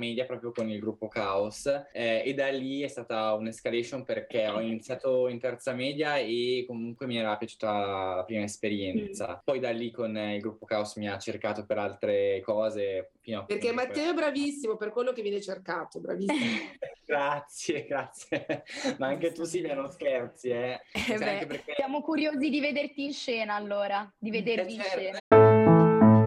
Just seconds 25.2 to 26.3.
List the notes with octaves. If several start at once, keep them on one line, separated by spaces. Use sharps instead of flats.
A2 A3 A4
E3
A2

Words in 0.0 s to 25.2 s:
media proprio con il gruppo Caos eh, e da lì è stata un'escalation perché ho iniziato in terza media e comunque mi era piaciuta la prima esperienza. Poi da lì con il gruppo Caos mi ha cercato per altre cose. Fino a Perché comunque- Matteo è bravissimo per quello che viene cercato, bravissimo. Grazie, grazie. Ma anche tu Silvia non scherzi, eh. Cioè, beh, perché... Siamo curiosi di vederti in scena allora, di vedervi Eh, in certo, scena.